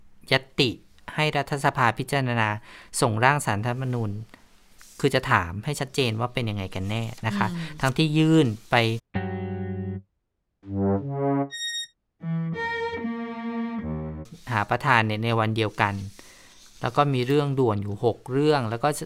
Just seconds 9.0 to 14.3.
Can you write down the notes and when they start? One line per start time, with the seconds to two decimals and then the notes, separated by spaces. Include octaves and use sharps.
9.15 G2 F#3 F#4 G4
10.65 G2
10.99 C#3
11.52 A#6
12.21 E3
12.55 A#4
13.01 A#3
13.83 D#2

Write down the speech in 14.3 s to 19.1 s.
หาประธานเนี่ยในวันเดียวกัน แล้วก็มีเรื่องด่วนอยู่ 6 เรื่อง แล้วก็